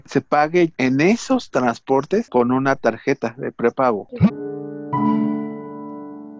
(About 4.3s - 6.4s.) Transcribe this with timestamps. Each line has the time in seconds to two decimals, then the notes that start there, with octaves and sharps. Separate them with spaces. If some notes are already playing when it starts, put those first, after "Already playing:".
Already playing: D3 G#3
4.92 D3 A3 B5